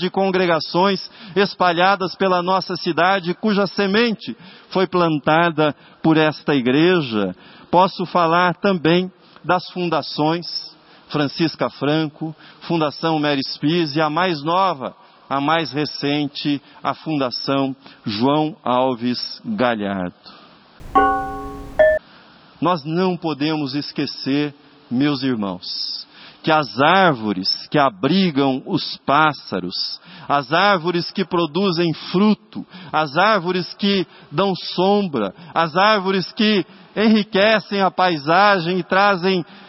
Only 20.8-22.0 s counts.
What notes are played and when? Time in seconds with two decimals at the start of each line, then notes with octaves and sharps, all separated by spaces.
20.95 C#4 G#4 C5 C#6
21.79 D#5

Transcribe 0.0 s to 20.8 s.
de congregações espalhadas pela nossa cidade, cuja semente foi plantada por esta igreja. posso falar também das fundações Francisca Franco, Fundação Mary Spies e a mais nova, a mais recente, a Fundação João Alves Galhardo.